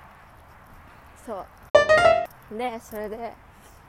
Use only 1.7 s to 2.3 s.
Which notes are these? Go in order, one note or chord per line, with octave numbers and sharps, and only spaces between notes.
D5
D#5
F5
E5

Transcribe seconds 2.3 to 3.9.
う。でそれで